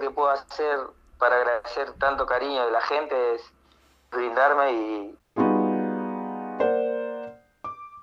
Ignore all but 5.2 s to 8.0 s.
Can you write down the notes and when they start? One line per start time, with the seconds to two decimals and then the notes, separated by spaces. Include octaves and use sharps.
5.36 G3 B3 D#4 F4 F#4 G#4
6.60 A#3 C5 D5 F#5
7.64 D6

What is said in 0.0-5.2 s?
que puedo hacer para agradecer tanto cariño de la gente es brindarme y,